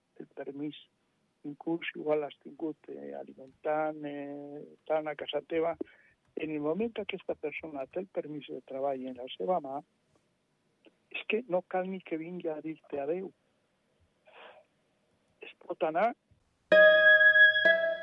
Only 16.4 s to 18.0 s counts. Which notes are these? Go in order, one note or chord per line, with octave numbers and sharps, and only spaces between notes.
D#5 G#6
E5